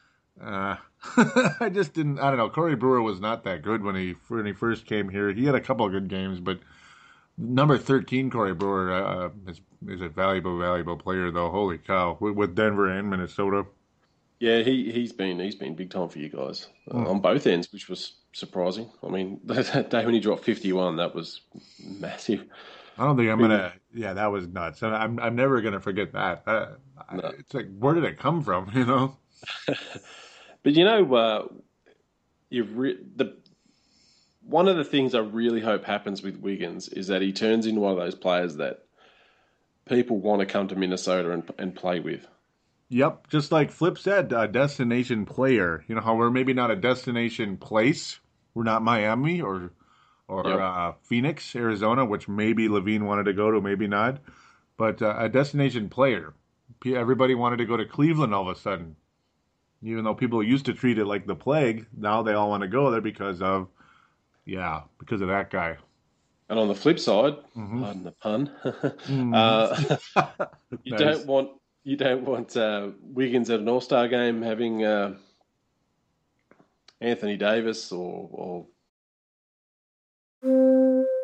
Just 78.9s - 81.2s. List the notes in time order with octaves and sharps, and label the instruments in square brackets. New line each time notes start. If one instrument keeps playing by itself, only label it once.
[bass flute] C4 [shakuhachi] C5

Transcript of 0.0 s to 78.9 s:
uh i just didn't i don't know corey brewer was not that good when he when he first came here he had a couple of good games but number 13 corey brewer uh, is, is a valuable valuable player though holy cow with, with denver and minnesota yeah, he he's been he's been big time for you guys uh, Hmm. on both ends, which was surprising. I mean, that day when he dropped 51, that was massive. I don't think I'm gonna. Yeah, that was nuts. And I'm I'm never gonna forget that. Uh, No. It's like where did it come from? You know. But you know, uh, you re- the one of the things I really hope happens with Wiggins is that he turns into one of those players that people want to come to Minnesota and, and play with. Yep, just like Flip said, a destination player. You know how we're maybe not a destination place. We're not Miami or or Yep. uh, Phoenix, Arizona, which maybe LaVine wanted to go to, maybe not. But uh, a destination player. Everybody wanted to go to Cleveland all of a sudden. Even though people used to treat it like the plague, now they all want to go there because of, yeah, because of that guy. And on the flip side, Mm-hmm. pardon the pun, uh, you Nice. don't want you don't want uh, Wiggins at an All Star game having uh, Anthony Davis or, or